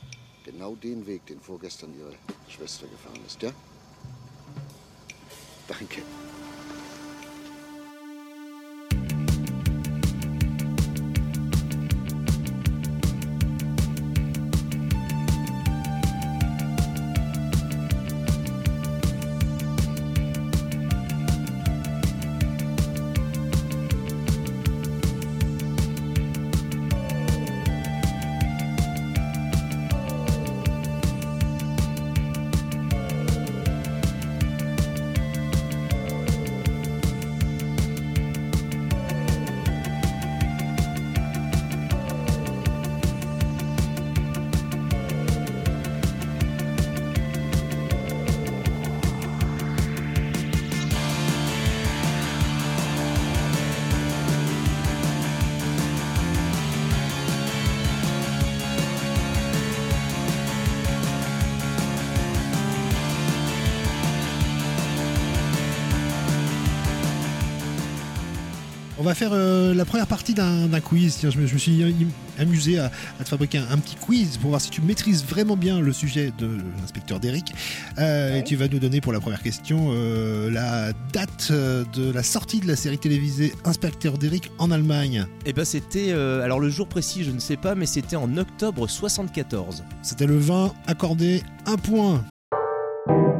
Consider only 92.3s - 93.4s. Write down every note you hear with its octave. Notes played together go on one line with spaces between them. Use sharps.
A4 A#4 C5 D5 F#5 G5
D#3 E3 G3 B3 G5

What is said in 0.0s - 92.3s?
Genau den Weg, den vorgestern Ihre Schwester gefahren ist, ja? Danke. On va faire euh, la première partie d'un quiz. Tiens, je, me, je me suis im- amusé à, à te fabriquer un, un petit quiz pour voir si tu maîtrises vraiment bien le sujet de l'inspecteur Derrick. Euh, Et tu vas nous donner pour la première question euh, la date euh, de la sortie de la série télévisée Inspecteur Derrick en Allemagne. Et ben c'était, euh, alors le jour précis, je ne sais pas, mais c'était en octobre 74. C'était le 20 accordé un point.